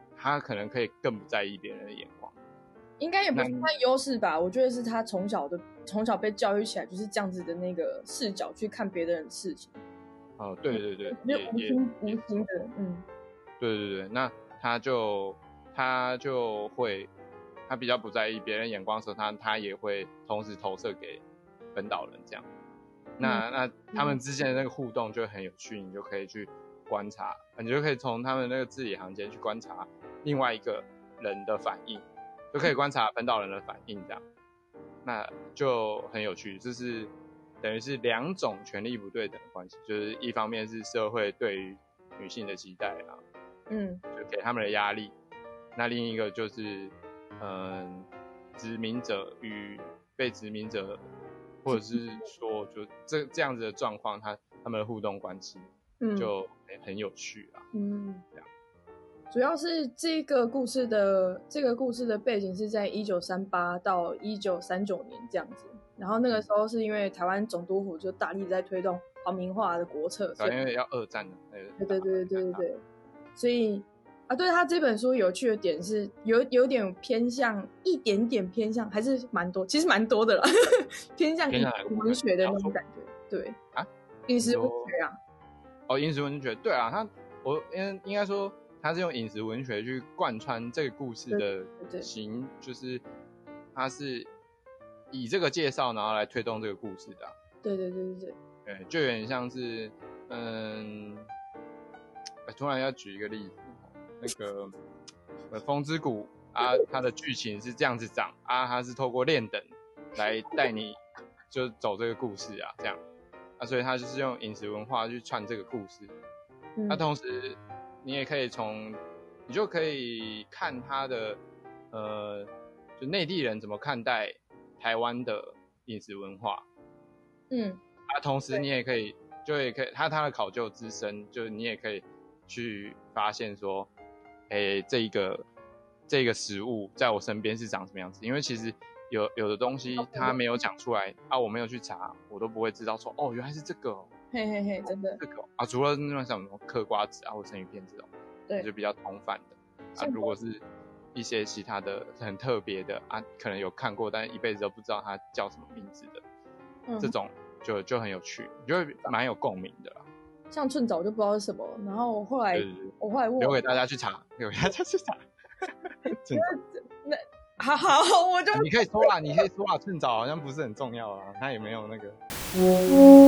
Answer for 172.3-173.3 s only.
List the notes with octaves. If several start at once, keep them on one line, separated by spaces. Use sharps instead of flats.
F#3
C#4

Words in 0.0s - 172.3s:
他可能可以更不在意别人的眼光，应该也不是他优势吧？我觉得是他从小的从小被教育起来就是这样子的那个视角去看别人的事情。哦，对对对，没有无心无心的，嗯，对对对，那他就他就会他比较不在意别人眼光的时候，他他也会同时投射给本岛人这样。那、嗯、那他们之间的那个互动就很有趣，你就可以去观察，你就可以从他们那个字里行间去观察。另外一个人的反应，就可以观察本岛人的反应，这样，那就很有趣。就是等于是两种权力不对等的关系，就是一方面是社会对于女性的期待啊，嗯，就给他们的压力。那另一个就是，嗯，殖民者与被殖民者，或者是说，就这这样子的状况，他他们的互动关系，就很很有趣啊，嗯，这样。主要是这个故事的这个故事的背景是在一九三八到一九三九年这样子，然后那个时候是因为台湾总督府就大力在推动皇民化的国策，因为要二战的，对对对对对对对，所以啊，对他这本书有趣的点是有有点偏向一点点偏向，还是蛮多，其实蛮多的了，偏向饮食文学的那种感觉，对啊，饮食文学啊，哦，饮食文学，对啊，他我应应该说。他是用饮食文学去贯穿这个故事的形，就是他是以这个介绍，然后来推动这个故事的。对对对对对，对，就有点像是，嗯，突然要举一个例子，那个《风之谷》啊，它的剧情是这样子讲啊，它是透过练等来带你就走这个故事啊，这样。啊，所以它就是用饮食文化去串这个故事，那、啊、同时。你也可以从，你就可以看他的，呃，就内地人怎么看待台湾的饮食文化，嗯，啊，同时你也可以，就也可以，他他的考究之深，就是你也可以去发现说，哎、欸，这一个这个食物在我身边是长什么样子，因为其实有有的东西他没有讲出来啊，我没有去查，我都不会知道说，哦，原来是这个哦。嘿嘿嘿，真的这个啊，除了那种像什么嗑瓜子啊或生鱼片这种，对，就比较通泛的啊。如果是一些其他的很特别的啊，可能有看过，但是一辈子都不知道它叫什么名字的，嗯、这种就就很有趣，就会蛮有共鸣的啦。像寸枣就不知道是什么，然后后来我后来问，留给大家去查，留给大家去查。那好好，我就你可以说啦，你可以说啦，寸枣好像不是很重要啊，它也没有那个，